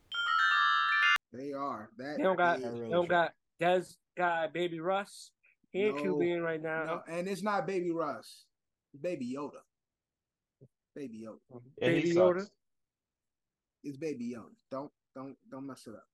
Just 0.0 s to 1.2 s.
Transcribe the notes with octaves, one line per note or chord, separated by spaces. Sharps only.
F6 G7
D#6 E6 A#6
G6 A6
D6 D#6 G#6
A6 D7
F6 F#6 C7 D#7 F7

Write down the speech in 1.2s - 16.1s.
They are. That They don't got is- they don't got Des guy Baby Russ. He ain't No. QB in right now. no, and it's not Baby Russ. It's Baby Yoda. Baby Yoda. Yeah, he Baby sucks. Yoda. It's Baby Yoda. Don't don't don't mess it up.